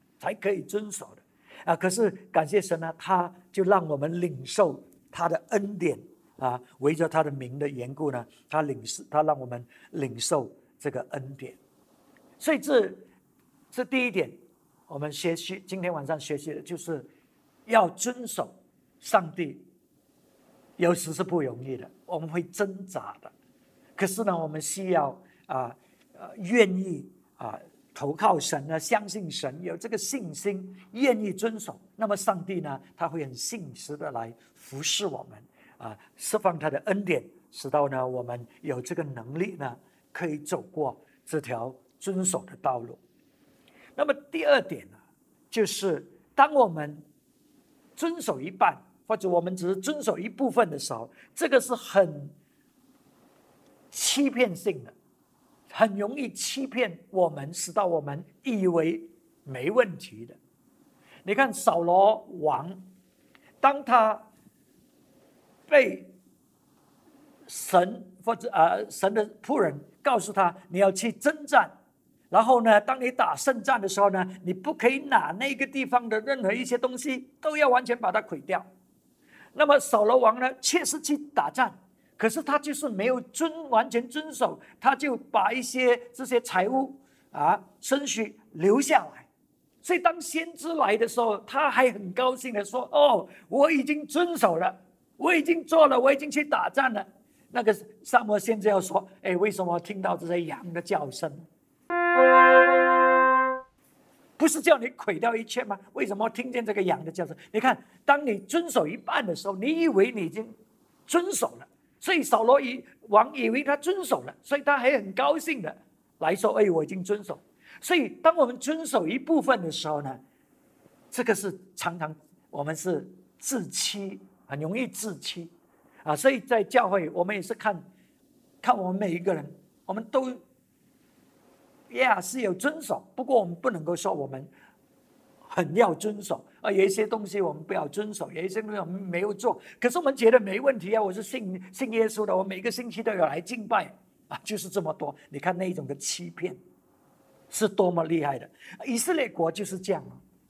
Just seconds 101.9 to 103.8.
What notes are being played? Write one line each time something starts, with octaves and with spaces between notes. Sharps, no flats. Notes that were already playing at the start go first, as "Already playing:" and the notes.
Already playing: F4
C4 C5
C4 C5